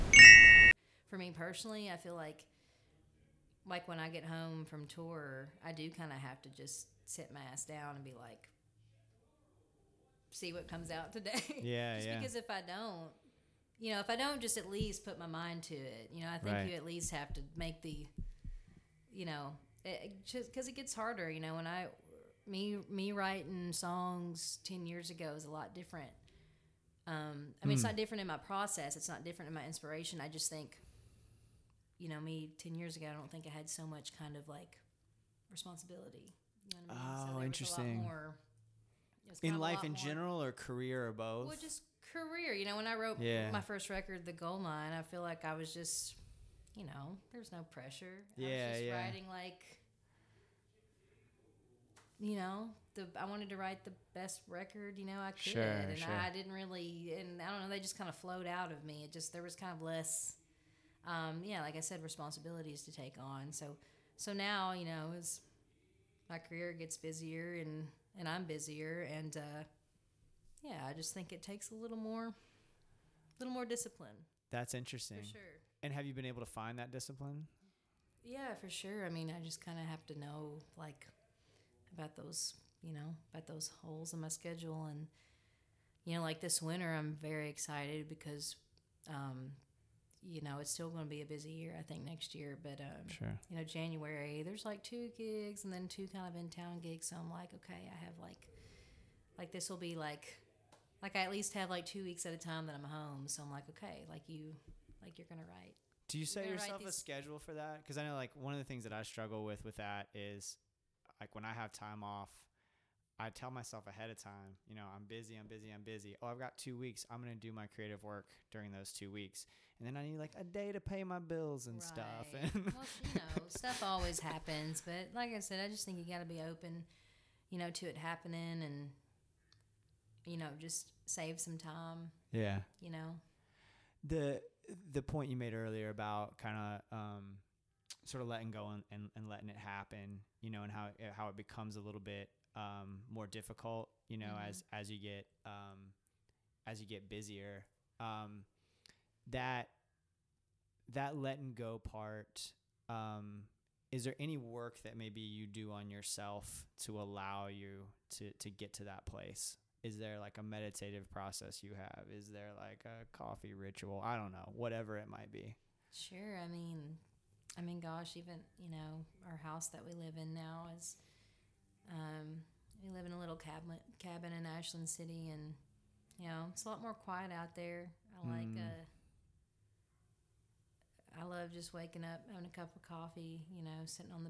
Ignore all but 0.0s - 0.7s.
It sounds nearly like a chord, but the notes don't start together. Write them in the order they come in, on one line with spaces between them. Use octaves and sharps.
C#7 F7 A#6 E7 B6